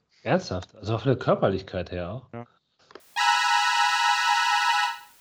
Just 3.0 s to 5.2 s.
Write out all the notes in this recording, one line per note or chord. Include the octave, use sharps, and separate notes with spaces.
G#5 A#5 B5 E6 F#6